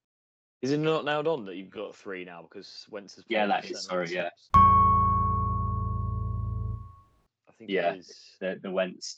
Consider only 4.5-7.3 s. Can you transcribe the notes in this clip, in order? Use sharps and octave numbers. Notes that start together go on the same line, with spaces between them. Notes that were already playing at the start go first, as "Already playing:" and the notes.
A1 F2 G3 C#6